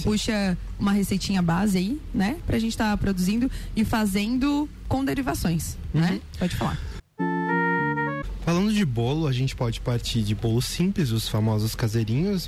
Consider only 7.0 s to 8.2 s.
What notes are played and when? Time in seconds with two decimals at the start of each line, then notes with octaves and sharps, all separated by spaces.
7.19 F3 C#4 F4 A4
7.48 F3 C#4 F4 A#4
7.78 D2 D3 A3 D4
7.96 A#4
8.07 C#5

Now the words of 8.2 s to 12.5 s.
Falando de bolo, a gente pode partir de bolos simples, os famosos caseirinhos,